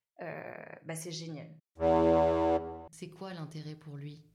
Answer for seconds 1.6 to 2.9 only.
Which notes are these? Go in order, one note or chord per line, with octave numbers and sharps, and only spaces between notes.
E2